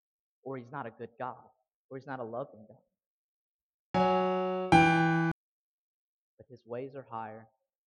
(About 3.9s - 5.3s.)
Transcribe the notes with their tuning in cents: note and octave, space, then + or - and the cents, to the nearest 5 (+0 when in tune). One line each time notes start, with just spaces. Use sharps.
F#3 +0 G#5 +0
E3 +0 G5 +10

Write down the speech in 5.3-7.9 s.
But his ways are higher